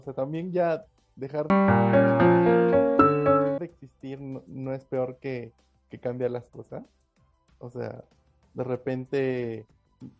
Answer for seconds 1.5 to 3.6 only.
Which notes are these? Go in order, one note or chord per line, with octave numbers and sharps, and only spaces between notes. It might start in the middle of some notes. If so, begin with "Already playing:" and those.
Already playing: G3 C#6
A#2
C#4
F3
A#3
C#4
D3 E6
C#4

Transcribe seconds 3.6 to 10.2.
de existir no, es peor que, que cambiar las cosas. O sea, de repente,